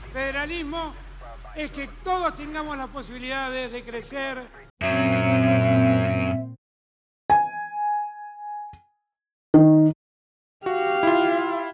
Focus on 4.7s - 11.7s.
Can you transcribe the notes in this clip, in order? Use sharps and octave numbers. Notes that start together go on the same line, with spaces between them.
F#2 A#2 F#3 C4 E5
G#5
D#3
F#4 G4 F5
E4 F4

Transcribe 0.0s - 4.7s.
Federalismo es que todos tengamos las posibilidades de crecer,